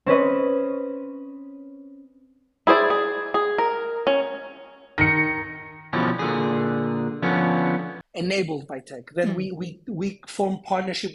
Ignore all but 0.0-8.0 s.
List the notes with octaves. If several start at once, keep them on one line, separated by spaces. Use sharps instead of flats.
C4 C#4 B4 D#5
E4 G#4 C5 D5
G#4
G#4
A#4
C#4
D#3 A#6 C#7
B2 E3 F3 G3 C#4
A#2 D3 G#4
D3 F3 B3 C#4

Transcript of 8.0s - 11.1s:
enabled by tech. Then mm. we, we, we form partnership